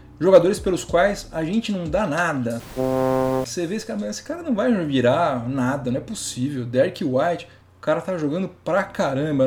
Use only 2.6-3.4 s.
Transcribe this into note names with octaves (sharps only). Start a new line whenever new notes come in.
C3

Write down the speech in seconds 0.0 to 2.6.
jogadores pelos quais a gente não dá nada.